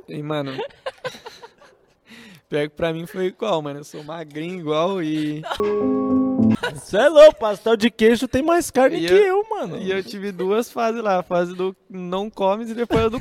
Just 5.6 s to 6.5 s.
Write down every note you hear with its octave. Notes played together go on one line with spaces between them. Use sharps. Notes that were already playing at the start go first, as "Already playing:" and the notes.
Already playing: G#3 C#6
C4
C4
A2